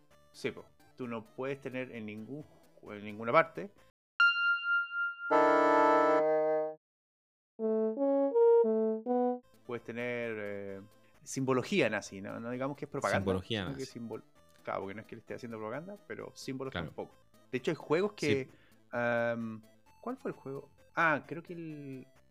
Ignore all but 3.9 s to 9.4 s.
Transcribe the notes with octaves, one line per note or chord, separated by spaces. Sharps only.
F6
D#3 D4 E4 A4
A3
C#4
A#4
A3
B3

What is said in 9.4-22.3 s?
puedes tener eh, simbología nazi, ¿no? No digamos que es propaganda. Simbología que nazi. es simbol- Claro, porque no es que le esté haciendo propaganda, pero símbolos Claro. tampoco. De hecho, hay juegos que. ¿Cuál fue el juego? Ah, creo que el